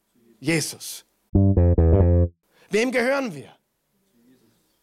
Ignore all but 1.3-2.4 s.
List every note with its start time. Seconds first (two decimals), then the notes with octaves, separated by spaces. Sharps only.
1.35 G2
1.57 F2
1.78 E2
1.93 G2
2.00 F2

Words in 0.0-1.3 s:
Jesus.